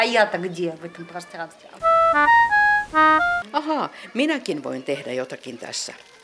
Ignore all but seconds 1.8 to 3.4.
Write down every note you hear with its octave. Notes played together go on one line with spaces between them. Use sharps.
E5
D4
A#5
G#5
D#4
F5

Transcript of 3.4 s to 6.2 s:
Ага, minäkin voin tehdä jotakin tässä.